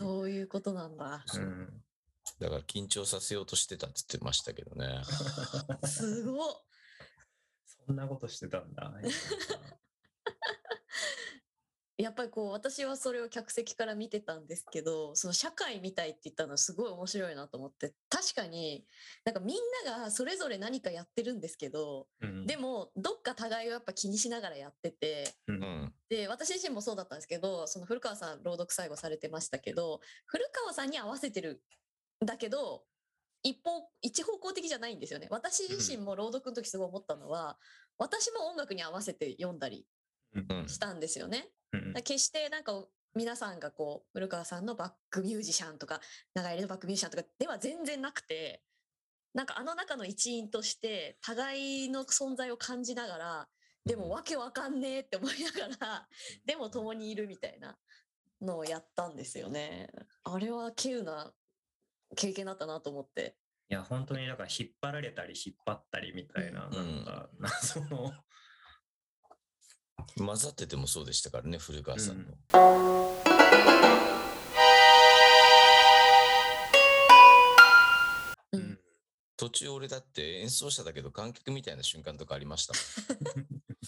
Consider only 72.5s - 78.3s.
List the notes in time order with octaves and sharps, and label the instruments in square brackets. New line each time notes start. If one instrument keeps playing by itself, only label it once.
[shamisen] F#3
[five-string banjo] E4 F#4
A#4 B4 C#5 E5 F#5
E3 G#3 F4 B4
C4 E4 F4 C5 C#5
E3 G3 A#3 C4
[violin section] B4 D#5 G5 A#5 B5
[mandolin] C#5
B4
F6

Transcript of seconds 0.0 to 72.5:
そういうことなんだ。うんだから緊張させようとしてたって言ってましたけどね。すごっ。そんなことしてたんだ。やっぱりこう私はそれを客席から見てたんですけどその社会みたいって言ったのはすごい面白いなと思って確かになんかみんながそれぞれ何かやってるんですけどうんでもどっか互いをやっぱ気にしながらやっててううんん。で私自身もそうだったんですけどその古川さん朗読最後されてましたけど古川さんに合わせてるんだけど一方一方向的じゃないんですよね私自身も朗読の時すごい思ったのは、私も音楽に合わせて読んだりうん。したんですよね。決してなんか皆さんがこう古川さんのバックミュージシャンとか長入のバックミュージシャンとかでは全然なくてなんかあの中の一員として互いの存在を感じながらでもわけわかんねえって思いながらでも共にいるみたいなのをやったんですよね。あれは稀有な経験だったなと思って。いや本当にだから引っ張られたり引っ張ったりみたいな、うんなんかその、混ざっててもそうでしたからね、古川さんの。